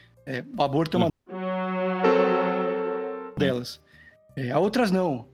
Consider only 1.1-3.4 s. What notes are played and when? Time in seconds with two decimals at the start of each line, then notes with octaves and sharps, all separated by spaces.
1.32 F#3
2.03 C4 A4 A#4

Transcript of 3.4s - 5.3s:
delas. É, outras não.